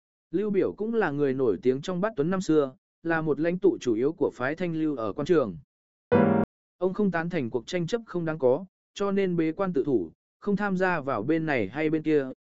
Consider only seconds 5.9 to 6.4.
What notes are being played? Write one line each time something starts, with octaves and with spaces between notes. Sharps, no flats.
G#2 E3 G3 A#3 C#4 B4